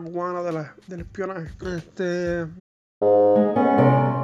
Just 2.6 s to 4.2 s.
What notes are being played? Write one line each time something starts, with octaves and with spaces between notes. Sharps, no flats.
G#2
G#3
B3 C#4
C3 G3 D5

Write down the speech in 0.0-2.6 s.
cubana de la, del espionaje. Este,